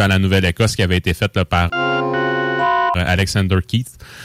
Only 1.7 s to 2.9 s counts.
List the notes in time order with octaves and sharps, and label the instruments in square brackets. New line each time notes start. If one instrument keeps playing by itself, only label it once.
[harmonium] C#3 C4 F4 [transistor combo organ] F5
[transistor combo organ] F#4
[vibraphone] F5 B5 C6